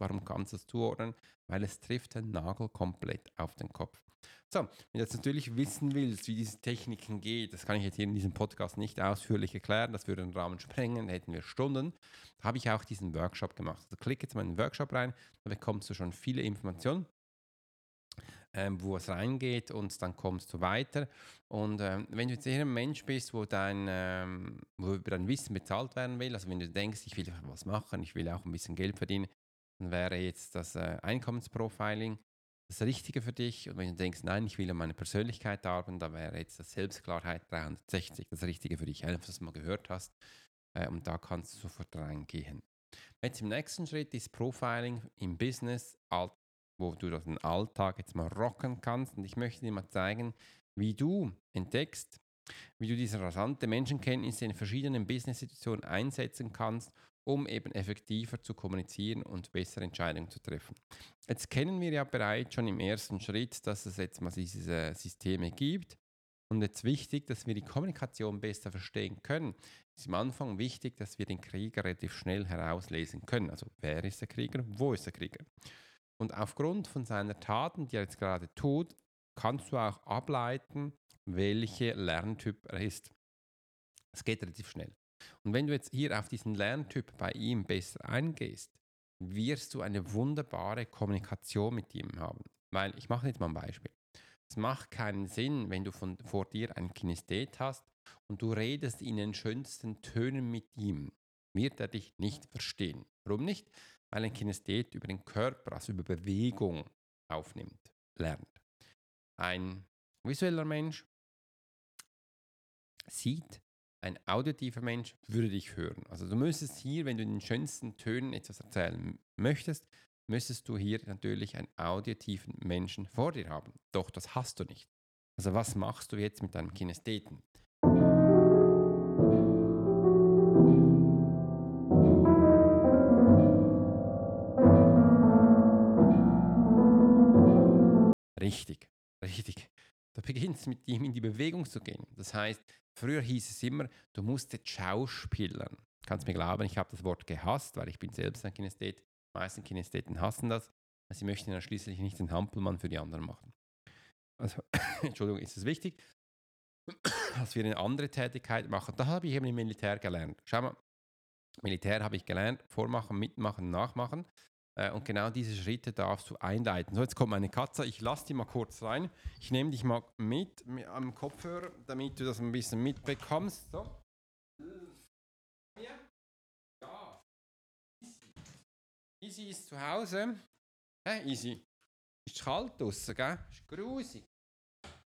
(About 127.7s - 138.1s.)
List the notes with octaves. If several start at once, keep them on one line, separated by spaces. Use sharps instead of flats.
D2 C3 F3 D4
D#4
D#4
G4
F#4
G#4
A#1 A2 F3
G4
F#4
G4
E2 C3 E3 G4
F1 D#2 D#3 F#3
E4
E4
D#4
C4
C#4
A#3
B3
A1 G2 D#3 C4
C4
A1 G2 E3 B3
A#3
A3
A#3
C2 A#2 F3
A#3
A3
B3
A#3
B3
A#3
B1 A2 F3 B3
C4
A#3
A3